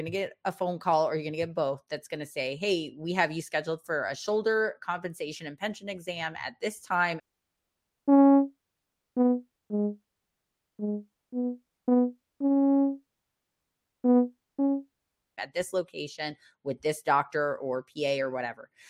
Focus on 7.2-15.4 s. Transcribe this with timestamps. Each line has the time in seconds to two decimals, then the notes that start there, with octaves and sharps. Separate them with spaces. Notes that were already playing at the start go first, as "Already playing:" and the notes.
8.08 C#4
9.17 B3
9.71 G#3
10.79 G#3
11.33 B3
11.88 B3
12.41 C#4
14.04 B3
14.59 C#4